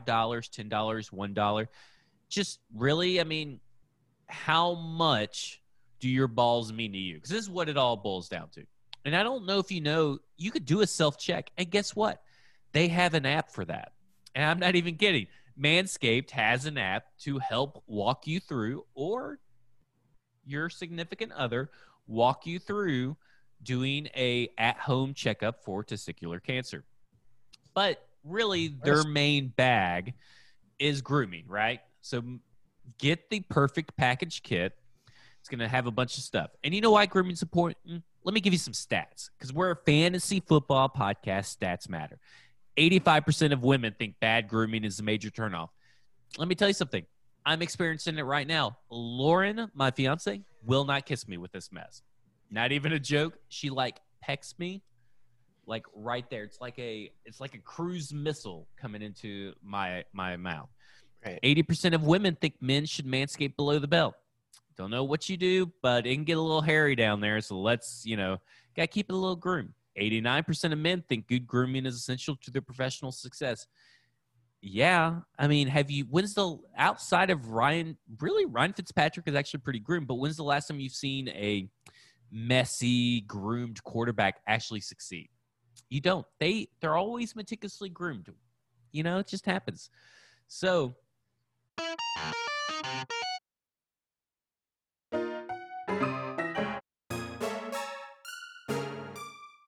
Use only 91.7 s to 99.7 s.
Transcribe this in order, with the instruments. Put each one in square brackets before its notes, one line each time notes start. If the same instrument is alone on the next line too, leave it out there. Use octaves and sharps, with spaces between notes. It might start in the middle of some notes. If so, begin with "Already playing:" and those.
[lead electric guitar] E4
A#5
D#2
A#4
D5
D#4
C3
A#4
F#5
[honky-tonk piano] A#3 D#4 F4
F#5
F#2 G3 G#4 B5
C3 D5 C6 D#6 D#7
E3 E5 A#6
F1 G#3 A3 C#5 G5 F#7
[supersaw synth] F2 A#2 D#6 G#6 D#7
G#3 A#3 A4 C#5 E5
C#5 G#5 A#5 E6 A6
F6 F#6
G2 C#3 A3 G#4 A#4 F6
D6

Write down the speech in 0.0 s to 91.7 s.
dollars, ten dollars, one dollar. Just really, I mean, how much do your balls mean to you? Because this is what it all boils down to. And I don't know if you know, you could do a self check, and guess what? They have an app for that. And I'm not even kidding. Manscaped has an app to help walk you through, or your significant other walk you through doing a at-home checkup for testicular cancer. But really their main bag is grooming, right? So get the perfect package kit. It's going to have a bunch of stuff. And you know why grooming's important? Mm, let me give you some stats because we're a fantasy football podcast. Stats matter. 85% of women think bad grooming is a major turnoff. Let me tell you something. I'm experiencing it right now. Lauren, my fiance, will not kiss me with this mess. Not even a joke. She like pecks me like right there. It's like a it's like a cruise missile coming into my my mouth. Eighty percent of women think men should manscape below the belt. Don't know what you do, but it can get a little hairy down there. So let's you know, gotta keep it a little groomed. Eighty nine percent of men think good grooming is essential to their professional success. Yeah, I mean, have you? When's the outside of Ryan? Really, Ryan Fitzpatrick is actually pretty groomed. But when's the last time you've seen a messy, groomed quarterback actually succeed? You don't. They they're always meticulously groomed. You know, it just happens. So